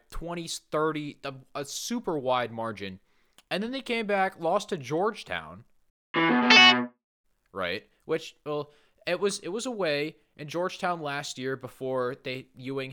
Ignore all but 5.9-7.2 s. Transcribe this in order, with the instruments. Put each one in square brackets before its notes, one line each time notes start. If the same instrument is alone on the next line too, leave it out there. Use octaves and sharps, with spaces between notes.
[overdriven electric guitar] E3
B2
B2
[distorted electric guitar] A4
[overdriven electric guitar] B2 [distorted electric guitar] F#4